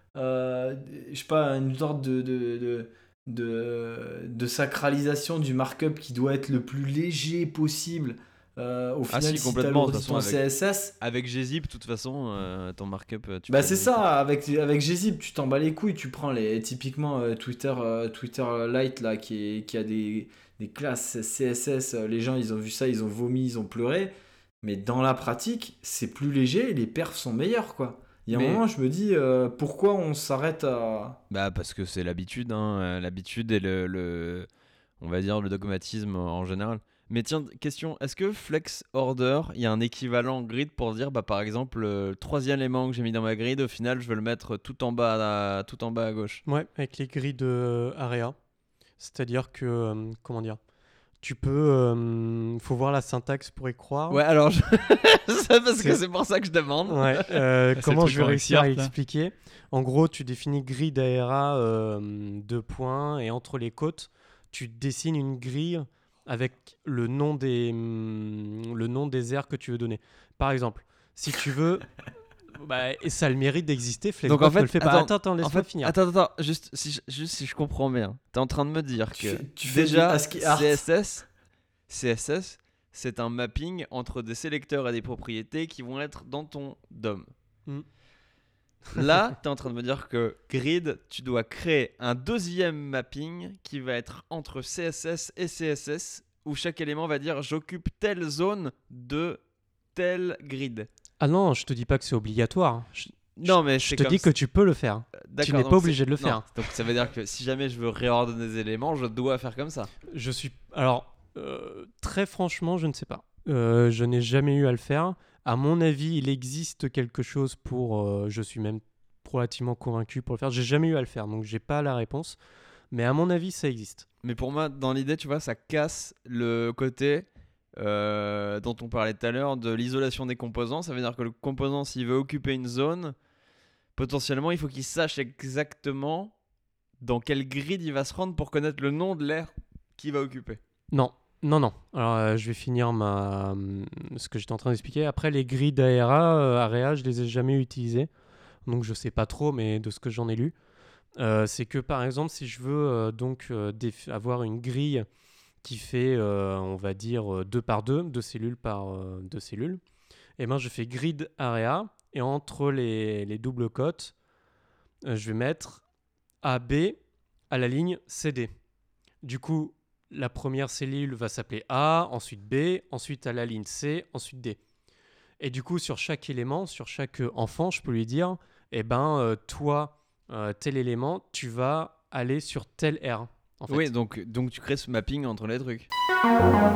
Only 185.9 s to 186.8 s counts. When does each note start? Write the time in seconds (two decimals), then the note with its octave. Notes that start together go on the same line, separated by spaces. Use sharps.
185.92 B5
186.09 F#4
186.24 A#3
186.39 F#2
186.53 G#3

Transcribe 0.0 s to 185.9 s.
euh, je sais pas une sorte de de, de de de sacralisation du markup qui doit être le plus léger possible euh, au Ah final si, si complètement, de façon, ton avec- CSS avec gzip de toute façon euh, ton markup euh, tu bah c'est ça avec avec gzip tu t'en bats les couilles tu prends les typiquement euh, Twitter Twitter Lite là qui est qui a des des classes CSS les gens ils ont vu ça ils ont vomi ils ont pleuré. Mais dans la pratique c'est plus léger et les perfs sont meilleurs quoi. Il y a un moment je me dis pourquoi on s'arrête à Bah parce que c'est l'habitude, hein, l'habitude et le, le- on va dire le dogmatisme en général. Mais tiens, question, est-ce que flex order, il y a un équivalent grid pour dire, bah par exemple, le troisième élément que j'ai mis dans ma grid, au final, je veux le mettre tout en bas, à, tout en bas à gauche? Ouais, avec les grilles de Area. C'est-à-dire que, euh, comment dire, tu peux, euh, faut voir la syntaxe pour y croire. Ouais, alors, je... c'est parce que C'est- pour ça que je demande. Ouais, euh, comment je vais en réussir à expliquer? En gros, tu définis grille d'ARA euh, deux points et entre les côtes, tu dessines une grille avec le nom des hum, le nom des aires que tu veux donner. Par exemple, si tu veux bah, et ça a le mérite d'exister, Flexbox Donc, en fait, ne le fait pas. attends, Attends, attends, En laisse-moi fait, finir. attends, attends, juste si, je, juste si je comprends bien, t'es en train de me dire Tu que fais- tu déjà. CSS, CSS, c'est un mapping entre des sélecteurs et des propriétés qui vont être dans ton DOM. Mm. Là, tu es en train de me dire que grid, tu dois créer un deuxième mapping qui va être entre CSS et CSS où chaque élément va dire j'occupe telle zone de tel grid. Ah non, je te dis pas que c'est obligatoire. Je, Non, mais je te dis que tu peux le faire. D'accord, n'es donc pas obligé de le non, faire. Donc ça veut dire que si jamais je veux réordonner des éléments, je dois faire comme ça. Je suis. Alors, euh, très franchement, je ne sais pas. Euh, je n'ai jamais eu à le faire. À mon avis, il existe quelque chose pour. euh, je suis même relativement convaincu pour le faire. J'ai jamais eu à le faire, donc j'ai pas la réponse. Mais à mon avis, ça existe. Mais pour moi, dans l'idée, tu vois, ça casse le côté euh, dont on parlait tout à l'heure de l'isolation des composants. Ça veut dire que le composant, s'il veut occuper une zone, potentiellement, il faut qu'il sache exactement dans quelle grid il va se rendre pour connaître le nom de l'aire qu'il va occuper. Non, non, non. Alors, euh, je vais finir ma... hum, ce que j'étais en train d'expliquer. Après, les grilles d'ARA, euh, AREA, je les ai jamais utilisées. donc je sais pas trop, mais de ce que j'en ai lu, euh, c'est que par exemple, si je veux donc avoir une grille qui fait, on va dire, 2 par 2, 2 cellules par 2 cellules, et ben je fais grid area, et entre les, les doubles cotes, je vais mettre AB à la ligne CD. Du coup, la première cellule va s'appeler A, ensuite B, ensuite à la ligne C, ensuite D. Et du coup, sur chaque élément, sur chaque euh, enfant, je peux lui dire, eh ben, euh, toi, euh, tel élément, tu vas aller sur tel R. En fait. Oui, donc, donc tu crées ce mapping entre les trucs.